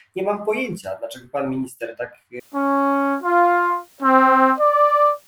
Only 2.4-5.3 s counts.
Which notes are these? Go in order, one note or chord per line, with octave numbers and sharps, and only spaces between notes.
C#4
F4
C4
D5